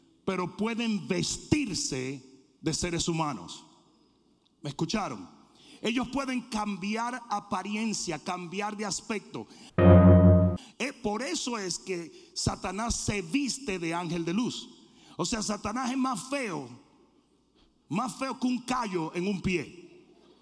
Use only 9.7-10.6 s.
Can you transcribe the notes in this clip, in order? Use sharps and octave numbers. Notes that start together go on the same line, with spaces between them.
F#2 F3 D#5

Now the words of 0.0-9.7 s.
pero pueden vestirse de seres humanos. ¿Me escucharon? Ellos pueden cambiar apariencia, cambiar de aspecto.